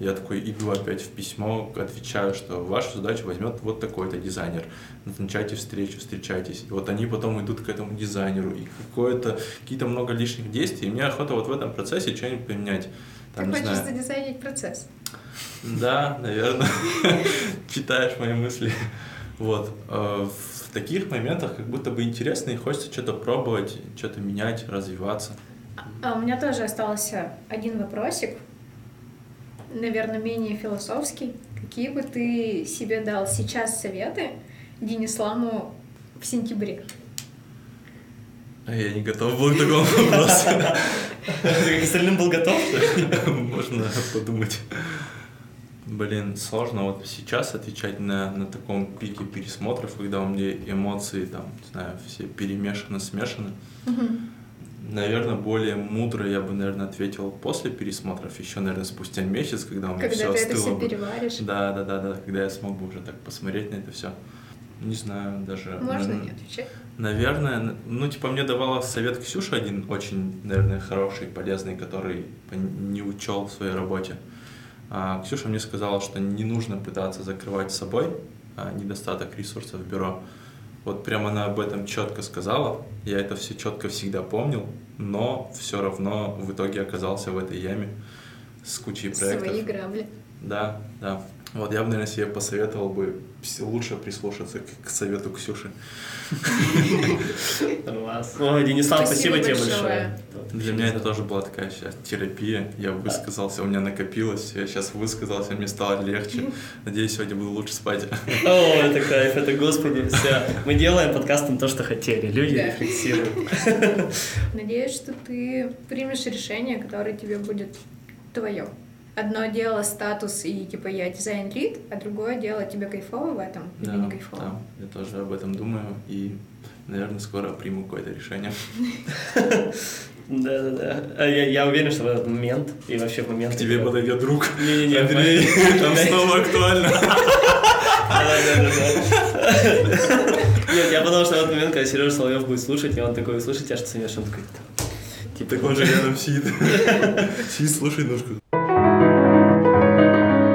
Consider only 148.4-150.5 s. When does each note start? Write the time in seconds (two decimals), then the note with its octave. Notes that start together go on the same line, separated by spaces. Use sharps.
148.53 E3 B4
148.69 F#4
148.76 G#2
148.84 E4
149.00 E3 D#4
149.17 C#4
149.24 G#2
149.33 D#4
149.49 E3
149.65 B4
149.73 G#2
149.81 C#5
149.97 E3 D#4
150.14 D#4
150.22 G#2
150.30 C#4